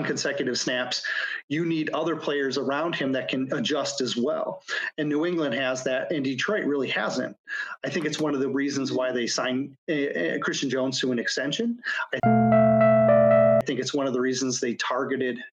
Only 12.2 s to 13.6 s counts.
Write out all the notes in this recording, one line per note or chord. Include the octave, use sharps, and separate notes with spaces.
B2 A3 F5
E5
E5
D5
E5